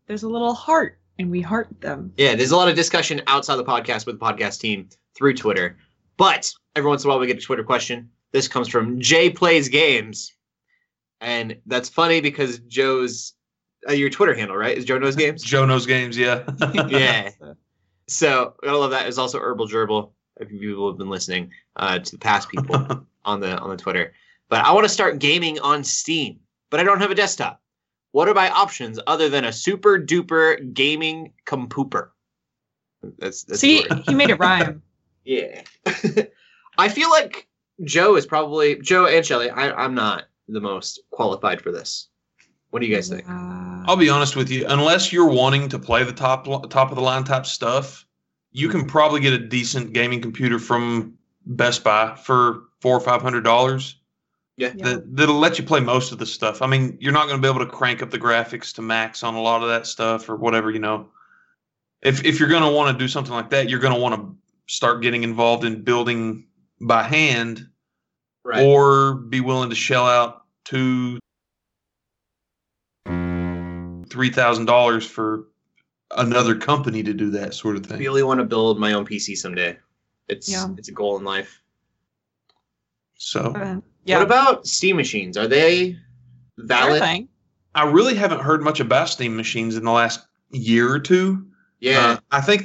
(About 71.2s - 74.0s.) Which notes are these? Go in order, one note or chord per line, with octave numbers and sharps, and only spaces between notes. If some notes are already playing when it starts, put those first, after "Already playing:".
F2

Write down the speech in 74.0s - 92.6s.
three thousand dollars for another company to do that sort of thing I really want to build my own PC someday. It's Yeah. it's a goal in life. So Uh, yeah. What about Steam machines? Are they valid? Everything. I really haven't heard much about Steam machines in the last year or two. Yeah. Uh, I think